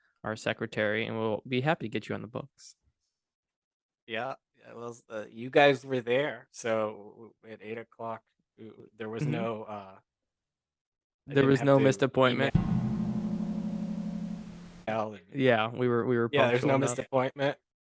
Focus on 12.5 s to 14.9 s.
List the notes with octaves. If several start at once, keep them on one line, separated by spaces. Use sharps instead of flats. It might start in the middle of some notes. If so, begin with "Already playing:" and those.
B2 F3 G#3 A3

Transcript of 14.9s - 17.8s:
email and- Yeah, we were we were. yeah, there's no punctual missed appointment.